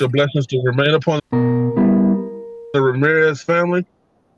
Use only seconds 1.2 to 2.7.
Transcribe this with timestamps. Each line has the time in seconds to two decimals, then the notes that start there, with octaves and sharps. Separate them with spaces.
1.32 B2 A#4
1.77 G3 B3 E4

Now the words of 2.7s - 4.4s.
the Ramirez family